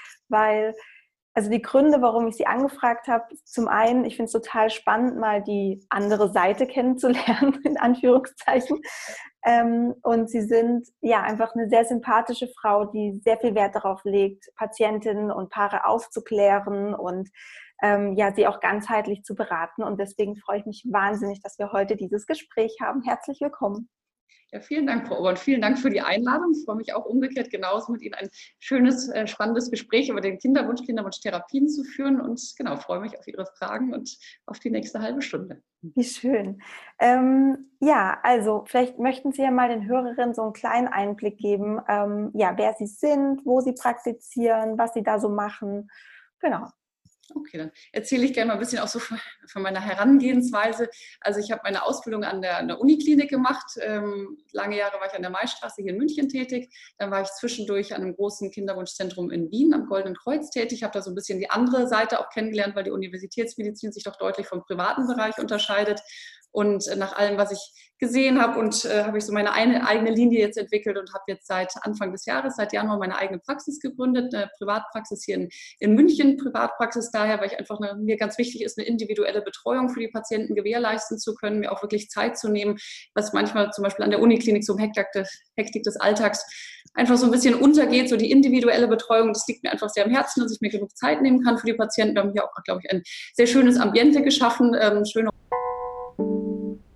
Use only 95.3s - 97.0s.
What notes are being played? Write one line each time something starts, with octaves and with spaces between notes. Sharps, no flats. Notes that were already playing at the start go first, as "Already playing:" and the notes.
B4 F#5 A5 B5 C6
G3 A3 D4 A4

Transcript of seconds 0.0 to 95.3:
weil also die Gründe, warum ich sie angefragt habe, zum einen, ich finde es total spannend, mal die andere Seite kennenzulernen, in Anführungszeichen. Ähm, und sie sind ja einfach eine sehr sympathische Frau, die sehr viel Wert darauf legt, Patientinnen und Paare aufzuklären und ähm, ja, sie auch ganzheitlich zu beraten. Und deswegen freue ich mich wahnsinnig, dass wir heute dieses Gespräch haben. Herzlich willkommen. Ja, vielen Dank, Frau Obern. Vielen Dank für die Einladung. Ich freue mich auch umgekehrt genauso mit Ihnen ein schönes, äh, spannendes Gespräch über den Kinderwunsch, Kinderwunschtherapien zu führen und genau, freue mich auf Ihre Fragen und auf die nächste halbe Stunde. Wie schön. Ähm, ja, also vielleicht möchten Sie ja mal den Hörerinnen so einen kleinen Einblick geben, ähm, ja, wer Sie sind, wo Sie praktizieren, was Sie da so machen. Genau. Okay, dann erzähle ich gerne mal ein bisschen auch so von meiner Herangehensweise. Also ich habe meine Ausbildung an der, an der Uniklinik gemacht. Ähm, lange Jahre war ich an der Maistraße hier in München tätig. Dann war ich zwischendurch an einem großen Kinderwunschzentrum in Wien am Goldenen Kreuz tätig. Ich habe da so ein bisschen die andere Seite auch kennengelernt, weil die Universitätsmedizin sich doch deutlich vom privaten Bereich unterscheidet. Und nach allem, was ich gesehen habe und äh, habe ich so meine eine, eigene Linie jetzt entwickelt und habe jetzt seit Anfang des Jahres, seit Januar meine eigene Praxis gegründet, eine Privatpraxis hier in, in München, Privatpraxis daher, weil ich einfach eine, mir ganz wichtig ist, eine individuelle Betreuung für die Patienten gewährleisten zu können, mir auch wirklich Zeit zu nehmen, was manchmal zum Beispiel an der Uniklinik so im Hektik des, Hektik des Alltags einfach so ein bisschen untergeht, so die individuelle Betreuung, das liegt mir einfach sehr am Herzen, dass ich mir genug Zeit nehmen kann für die Patienten. Wir haben hier auch, glaube ich, ein sehr schönes Ambiente geschaffen, ähm, schöne